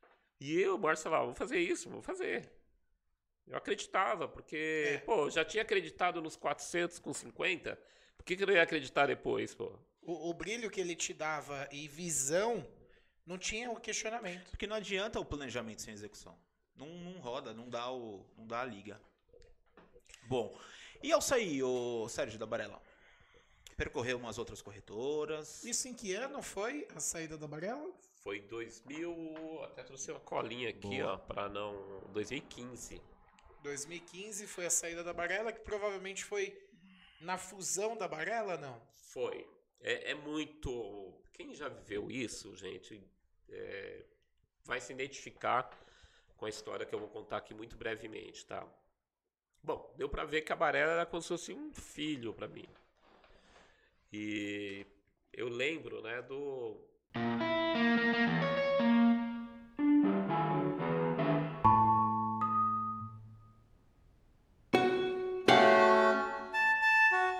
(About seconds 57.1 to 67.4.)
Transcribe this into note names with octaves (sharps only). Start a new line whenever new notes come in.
A#2
E4
A#3
A#3
A#3
E2
C#5
C#5
A#3
D4
G3 D#4 G4
D#3 A3 E4 G#5
D3 F#3
E2 E3 B3 A#5
D#3 E3 D4 G4 E5
A2 A5 B5 C#6
D#6
F#4
A3 C#4 F#4 G4 F5 F#5
A5
A5
F#4